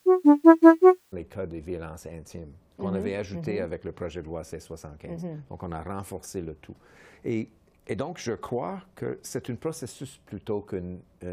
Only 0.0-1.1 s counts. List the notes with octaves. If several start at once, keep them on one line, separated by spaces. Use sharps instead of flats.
F#4
D4
E4
E4
F#4